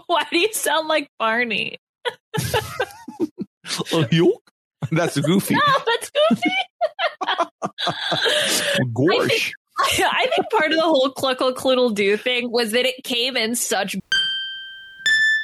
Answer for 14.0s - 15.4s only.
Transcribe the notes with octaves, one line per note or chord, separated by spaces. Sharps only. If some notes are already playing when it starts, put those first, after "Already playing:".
G6
A6